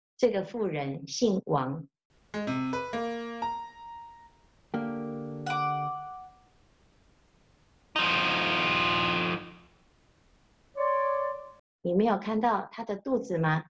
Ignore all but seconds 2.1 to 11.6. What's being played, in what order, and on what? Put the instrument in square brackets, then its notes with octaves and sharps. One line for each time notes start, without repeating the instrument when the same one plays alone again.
[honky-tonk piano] G#3
C3
B4
A#3
A#5
[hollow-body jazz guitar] D3 A#3 G4
[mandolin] F#5 D6
[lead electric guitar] F3 D#4
[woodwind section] C#5 D5 [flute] C6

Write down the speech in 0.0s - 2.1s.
：“这个妇人姓王，